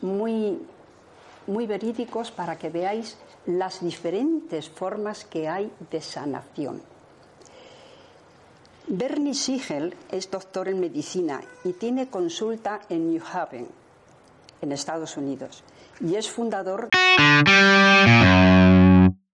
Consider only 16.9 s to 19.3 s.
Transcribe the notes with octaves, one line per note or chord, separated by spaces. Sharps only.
F#4
D3
G3
A#2
F#2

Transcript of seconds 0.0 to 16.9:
muy, muy verídicos para que veáis las diferentes formas que hay de sanación. Bernie Siegel es doctor en medicina y tiene consulta en New Haven, en Estados Unidos, y es fundador